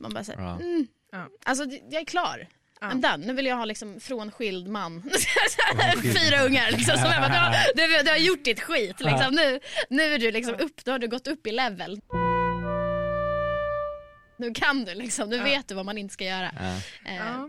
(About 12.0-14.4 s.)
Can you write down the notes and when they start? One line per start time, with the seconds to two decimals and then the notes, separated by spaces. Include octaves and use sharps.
12.13 A#1 F3 B4
12.65 D5